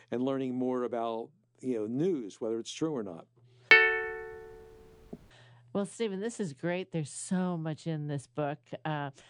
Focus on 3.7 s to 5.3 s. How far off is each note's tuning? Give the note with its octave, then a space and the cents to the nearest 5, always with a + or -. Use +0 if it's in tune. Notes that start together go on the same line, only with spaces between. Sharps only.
F#4 +0 A4 +10